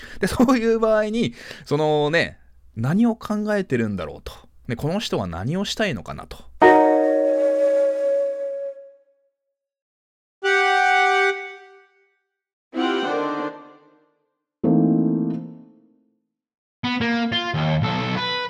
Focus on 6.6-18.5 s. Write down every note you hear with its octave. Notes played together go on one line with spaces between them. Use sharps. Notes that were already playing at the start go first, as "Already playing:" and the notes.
D#4 F#4 A#4 C#5
G4 F#5
C4 E4 F4 G4 F#5 G5
D3 D#3 D4 C5
E3 A3 A#3 C4 D#4
B3
A#3
F4
D#2
B1 A4
B4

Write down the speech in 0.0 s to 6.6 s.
で、そういう場合に、そのね、何を考えてるんだろうと。ね、この人は何をしたいのかなと。